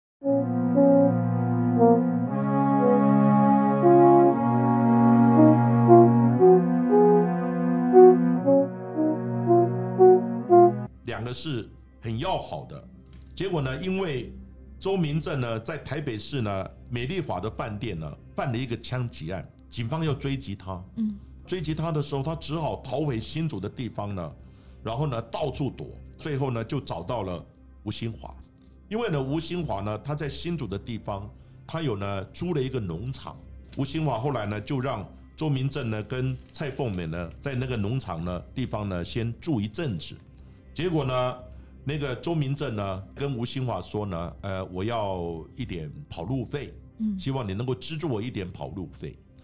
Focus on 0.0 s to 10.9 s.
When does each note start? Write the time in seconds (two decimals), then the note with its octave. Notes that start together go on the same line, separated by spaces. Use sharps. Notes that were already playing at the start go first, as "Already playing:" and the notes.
0.24 A#2 F3 B3 C#4
0.75 C#4
1.78 A#3
2.29 C#3 G#3 C#4
2.81 B3
3.83 F4
4.35 B2 A#3 C#4
5.37 D#4
5.88 F4
6.40 F3 B3 F#4
6.91 G#4
7.94 F#4
8.45 B2 F#3 A#3 C#4
8.96 D#4
9.48 F4
9.99 F#4
10.50 B2 G#3 B3 F4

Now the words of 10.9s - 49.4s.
两个是很要好的，结果呢因为周明正呢在台北市呢美丽华的饭店呢办了一个枪击案，警方要追击他，嗯，追击他的时候，他只好逃回新竹的地方呢，然后呢到处躲，最后呢就找到了吴新华，因为呢吴新华呢他在新竹的地方，他有呢租了一个农场，吴新华后来呢就让周明正呢跟蔡凤美呢在那个农场呢地方呢先住一阵子，结果呢。那个周明正呢，跟吴新华说呢，呃，我要一点跑路费，嗯希望你能够资助我一点跑路费。